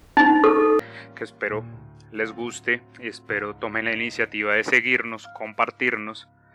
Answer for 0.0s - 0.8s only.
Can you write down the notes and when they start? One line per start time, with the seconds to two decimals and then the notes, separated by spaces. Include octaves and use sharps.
0.17 D#4
0.44 A4